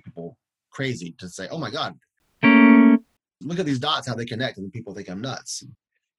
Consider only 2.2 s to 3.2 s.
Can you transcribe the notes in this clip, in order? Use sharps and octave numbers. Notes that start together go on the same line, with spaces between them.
A3 A#3 C#4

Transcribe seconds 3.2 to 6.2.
look at these dots, how they connect. And people think I'm nuts.